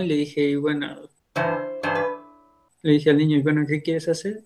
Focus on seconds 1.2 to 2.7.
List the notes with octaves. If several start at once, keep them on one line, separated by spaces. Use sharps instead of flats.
G2 E3 C5
G2 E3 C5
B4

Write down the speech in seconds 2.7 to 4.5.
le dije al niño, bueno, ¿qué quieres hacer?